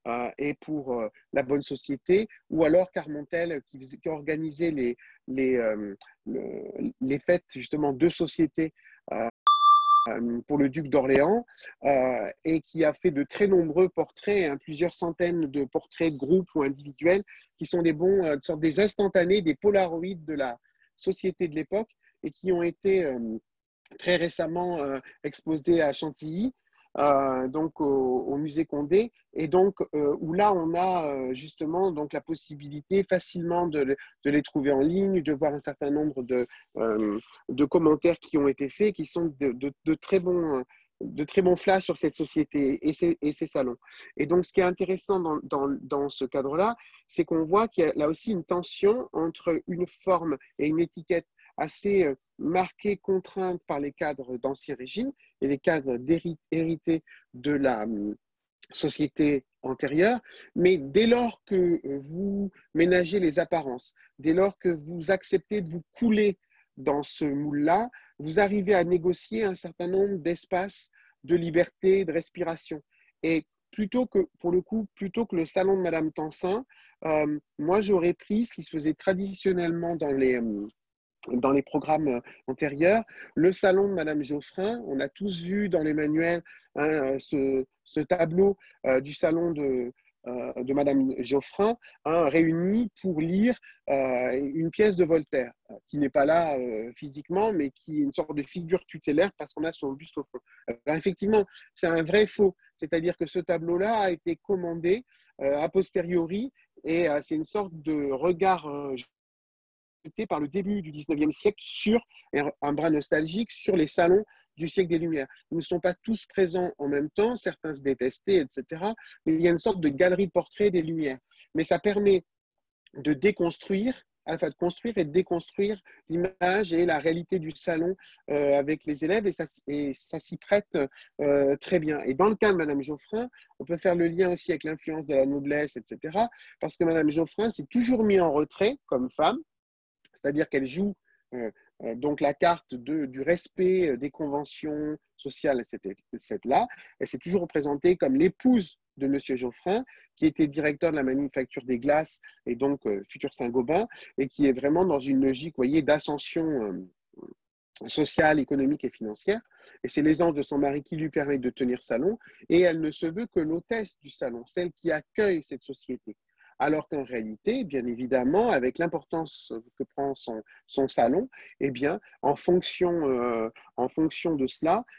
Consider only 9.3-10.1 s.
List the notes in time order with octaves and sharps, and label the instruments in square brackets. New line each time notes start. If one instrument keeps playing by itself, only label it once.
[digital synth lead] D6